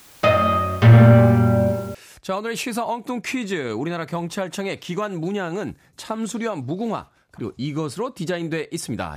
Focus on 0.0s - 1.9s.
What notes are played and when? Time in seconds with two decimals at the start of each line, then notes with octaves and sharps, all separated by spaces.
0.23 F#2 D#5
0.82 F#2 A#2 G3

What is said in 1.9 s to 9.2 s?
자, 오늘의 시사 엉뚱 퀴즈. 우리나라 경찰청의 기관 문양은 참수리와 무궁화, 그리고 이것으로 디자인되어 있습니다.